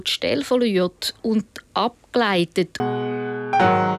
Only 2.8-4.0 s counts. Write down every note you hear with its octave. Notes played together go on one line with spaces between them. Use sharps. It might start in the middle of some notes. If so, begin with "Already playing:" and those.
Already playing: B2 G#3 F#5
G5
G#2 D#3 F#3 F#5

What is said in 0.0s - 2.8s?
die Stelle verliert und abgeleitet